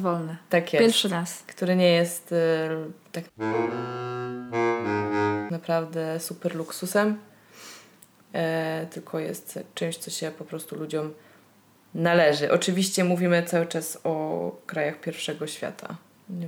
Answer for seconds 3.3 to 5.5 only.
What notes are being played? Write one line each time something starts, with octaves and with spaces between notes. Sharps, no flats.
A2
A#2
B2
A#2
G#2
G#2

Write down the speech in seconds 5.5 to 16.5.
naprawdę super luksusem, e, tylko jest czymś, co się po prostu ludziom należy. Oczywiście mówimy cały czas o krajach pierwszego świata. Nie